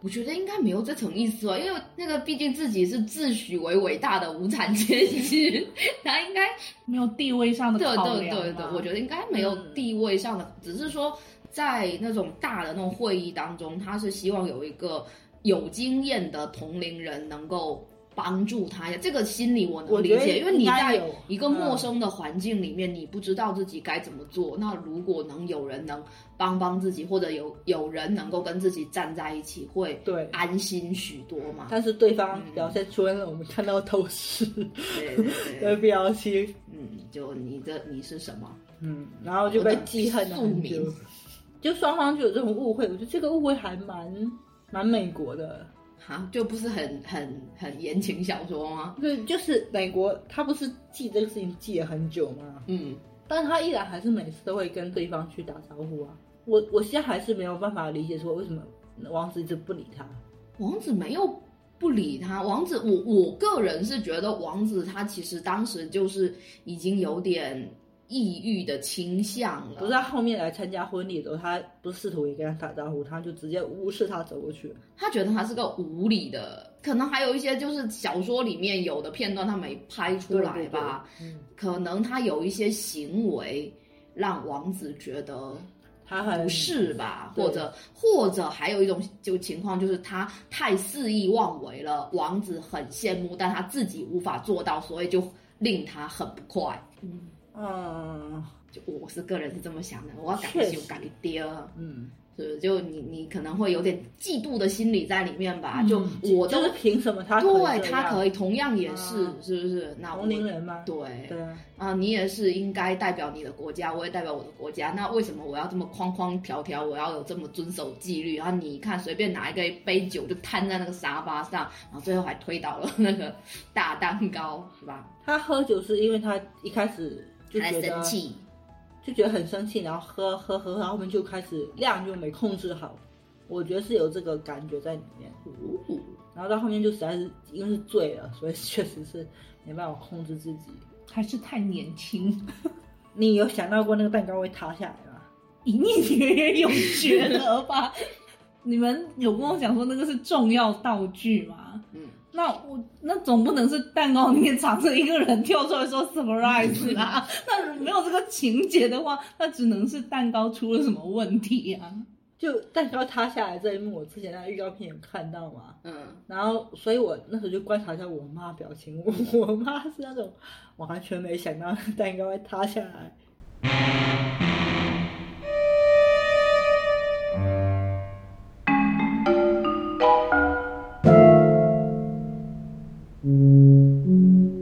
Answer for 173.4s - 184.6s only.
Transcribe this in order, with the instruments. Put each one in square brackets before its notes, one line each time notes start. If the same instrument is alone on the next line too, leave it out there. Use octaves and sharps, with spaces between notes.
[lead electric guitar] C3 C#4
F2 E3
[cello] D5 D#5
G2
[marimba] E3 G#3 C#4
A3
F4 D5 G5
D#4
B4 D#5 G5 G#5 B5
D2
[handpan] D#3 F3 A3 E5 F5
[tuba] C#3
F#3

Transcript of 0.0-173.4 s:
我觉得应该没有这层意思吧，因为那个毕竟自己是自诩为伟大的无产阶级，他应该没有地位上的对考量对对对，嘛我觉得应该没有地位上的，只是说在那种大的那种会议当中，他是希望有一个有经验的同龄人能够。帮助他呀，这个心理我能理解，因为你在一个陌生的环境里面，你不知道自己该怎么做。那如果能有人能帮帮自己，或者有有人能够跟自己站在一起，会对安心许多嘛。但是对方表现出了我们看到透视的 表情，嗯，就你的你是什么？嗯，然后就被记恨 了就双方就有这种误会，我觉得这个误会还蛮蛮美国的。哈，就不是很很很言情小说吗？对，就是美国，他不是记这个事情记了很久吗？嗯，但是他依然还是每次都会跟对方去打招呼啊。我我现在还是没有办法理解说为什么王子一直不理他。王子没有不理他，王子我我个人是觉得王子他其实当时就是已经有点抑郁的倾向了。不是他后面来参加婚礼的时候，他不是试图也跟他打招呼，他就直接无视他走过去了。他觉得他是个无理的，可能还有一些就是小说里面有的片段他没拍出来吧，对对对嗯，可能他有一些行为让王子觉得他很不是吧？或者或者还有一种就情况就是他太肆意妄为了，王子很羡慕，但他自己无法做到，所以就令他很不快。嗯就我是个人是这么想的，我要感谢感丢，嗯，是不是？就你你可能会有点嫉妒的心理在里面吧？嗯就我都就是凭什么他对他可以，同样也是，啊是不是？那我同龄人吗？对对啊，啊，你也是应该代表你的国家，我也代表我的国家。那为什么我要这么框框条条？我要有这么遵守纪律？然后你看，随便拿一个杯酒就摊在那个沙发上，然后最后还推倒了那个大蛋糕，是吧？他喝酒是因为他一开始就还觉得生气，就觉得很生气，然后喝喝喝，然后后面就开始量就没控制好，我觉得是有这个感觉在里面。哦然后到后面就实在是因为是醉了，所以确实是没办法控制自己。还是太年轻，你有想到过那个蛋糕会塌下来吗？隐隐约约有觉得吧？你们有跟我讲说那个是重要道具吗？嗯，那我那总不能是蛋糕里面藏着一个人跳出来说 surprise 啊？那没有这个情节的话，那只能是蛋糕出了什么问题啊？就蛋糕塌下来这一幕，我之前在预告片有看到嘛。嗯，然后，所以我那时候就观察一下我妈表情，我我妈是那种完全没想到蛋糕会塌下来。